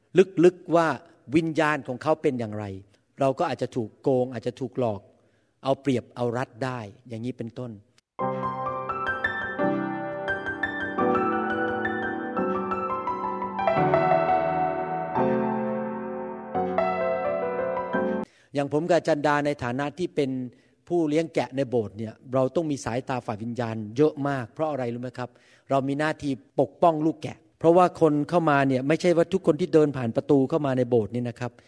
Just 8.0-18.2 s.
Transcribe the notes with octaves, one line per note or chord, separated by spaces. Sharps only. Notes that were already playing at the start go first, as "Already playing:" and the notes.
C3 G3 C4 C6
C6
D6
E6
G6
A6
G6
C3 E3 G3 D4
G6
G6
A6
G6
A2 F#3 B3 D4 D6
E6
F#6
F#6
F#6
A6
G6
G2 F#3 C4 E6
D6
E6
C6
B5
A5
B5
G5
E5
E2 D3 F#3 F#5
E5
E5
F#5
C3 F#3 A3 C4 A5
F#2 F#3 C4 F#5
E5
C5
D5
B4
C5
B5
G2 F#3 A3 C4 G6